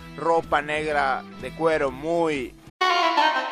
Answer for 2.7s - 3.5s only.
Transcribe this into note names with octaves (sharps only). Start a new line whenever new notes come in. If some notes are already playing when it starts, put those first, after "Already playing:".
F#4
F4
E4
D4
D#4
C4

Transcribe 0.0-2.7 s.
ropa negra de cuero muy